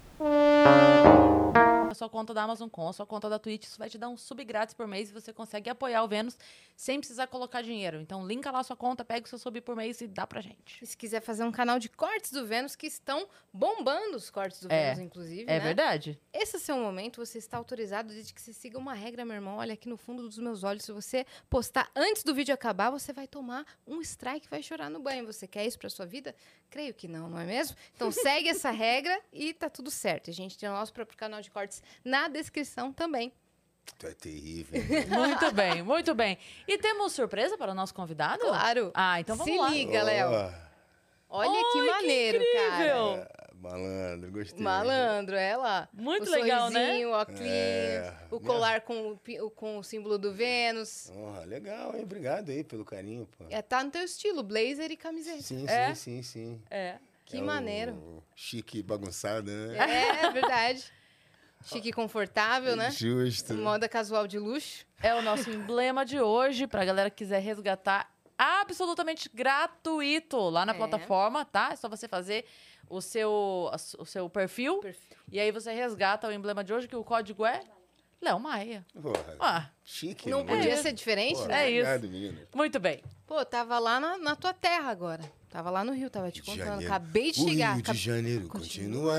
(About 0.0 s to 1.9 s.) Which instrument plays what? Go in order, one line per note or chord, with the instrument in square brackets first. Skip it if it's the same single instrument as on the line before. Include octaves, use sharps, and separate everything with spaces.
[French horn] D4
[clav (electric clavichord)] C#3
D#2 G#2
[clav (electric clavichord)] A#3 [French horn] E4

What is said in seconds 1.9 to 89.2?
a sua conta da Amazon com a sua conta da Twitch. Isso vai te dar um sub grátis por mês e você consegue apoiar o Vênus sem precisar colocar dinheiro. Então, linka lá a sua conta, pega o seu sub por mês e dá pra gente. E se quiser fazer um canal de cortes do Vênus, que estão bombando os cortes do É. Vênus, inclusive, É né? verdade? Esse é o seu momento, você está autorizado desde que você siga uma regra, meu irmão. Olha aqui no fundo dos meus olhos. Se você postar antes do vídeo acabar, você vai tomar um strike e vai chorar no banho. Você quer isso pra sua vida? Creio que não, não é mesmo? Então segue essa regra e tá tudo certo. A gente tem o nosso próprio canal de cortes na descrição também. Tu é terrível. Muito bem, muito bem. E temos surpresa para o nosso convidado? Claro. Ah, então vamos Se lá. liga, Léo. Olha que Ai, que maneiro, incrível. cara. é, malandro, gostei. Malandro, é lá. Muito o legal, né? sorrisinho, O óculos, É, o minha- colar com com o símbolo do Vênus. Ó, legal, hein? Obrigado aí pelo carinho, pô. É, tá no teu estilo, blazer e camiseta. Sim, É? sim, sim, sim. É. Que É o maneiro. Chique bagunçado, né? É, verdade. Chique e confortável, né? Justo. Moda casual de luxo. É o nosso emblema de hoje, pra galera que quiser resgatar absolutamente gratuito lá na É. plataforma, tá? É só você fazer o seu, o seu perfil, Perfil. e aí você resgata o emblema de hoje, que o código é Léo Maia. Porra, Ah, chique. Não né? podia isso. ser diferente, Pô, né? É isso. Obrigado, muito bem. Pô, tava lá na, na tua terra agora. Tava lá no Rio, tava te contando. Janeiro. Acabei de o chegar. Rio de acab- Janeiro Continua